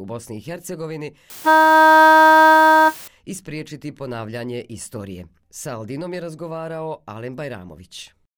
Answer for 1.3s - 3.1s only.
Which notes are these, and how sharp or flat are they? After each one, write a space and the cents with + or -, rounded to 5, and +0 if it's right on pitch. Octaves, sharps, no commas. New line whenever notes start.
D#4 +20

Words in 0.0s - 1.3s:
u Bosni i Hercegovini